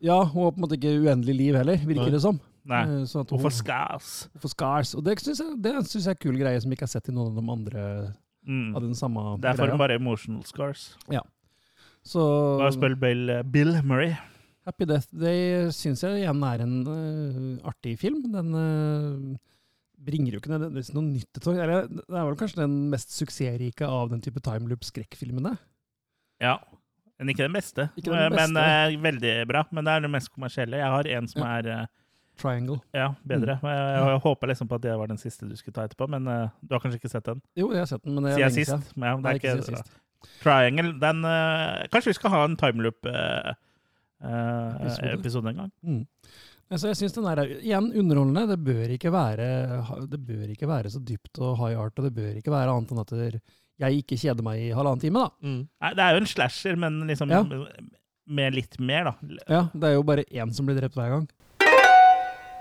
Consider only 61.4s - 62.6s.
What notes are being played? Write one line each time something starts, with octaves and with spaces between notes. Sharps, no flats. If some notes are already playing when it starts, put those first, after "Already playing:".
G4
D#4
C5
G4
F#5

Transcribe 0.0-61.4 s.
Ja, hun har på en måte ikke uendelig liv heller, virker Nei. det som. Nei. Sånn at Hun hun, får scars. hun får scars. Og det syns jeg, det synes jeg er en kul greie som vi ikke har sett i noen av de andre Mm. av den samme greia. Det er for greia. bare emotional scars. Så Bare spør Bill, Bill Murray. Happy Death Day syns jeg igjen er en uh, artig film. Den øh, bringer jo ikke nødvendigvis noe nytt til torg. Det er vel kanskje den mest suksessrike av den type timeloop-skrekkfilmene. Ja. Men ikke den beste. Ikke den Men beste. eh, veldig bra. Men det er den mest kommersielle. Jeg har en som er eh, Triangle. ja, bedre. Mm. Jeg, jeg håpa liksom på at det var den siste du skulle ta etterpå, men uh, du har kanskje ikke sett den? Jo, jeg har sett den, men det er lenge siden. Men ja, det Nei, er ikke ikke, siden sist. Triangle, den uh, Kanskje vi skal ha en timeloop-episode Episode. en gang? Mm. Men Så jeg synes den er igjen underholdende. Det bør, ikke være, det bør ikke være så dypt og high art, og det bør ikke være annet enn at jeg ikke kjeder meg i halvannen time. da. Mm. Nei, det er jo en slasher, men liksom Ja. med litt mer, da. Ja, Det er jo bare én som blir drept hver gang.